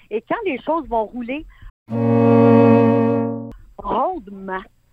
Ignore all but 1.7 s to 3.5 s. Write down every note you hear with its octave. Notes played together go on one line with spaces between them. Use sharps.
A#2 A#3 C#4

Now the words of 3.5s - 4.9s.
rondement